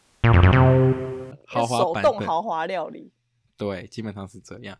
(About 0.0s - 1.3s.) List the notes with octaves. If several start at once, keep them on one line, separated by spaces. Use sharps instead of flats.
A#2
F2
F#2
C3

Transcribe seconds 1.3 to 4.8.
豪华手动豪华料理。对，基本上是这样。